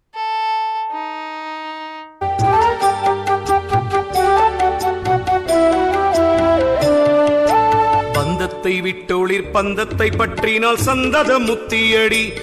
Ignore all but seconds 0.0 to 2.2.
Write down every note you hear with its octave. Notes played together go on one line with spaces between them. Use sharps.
A4
D#4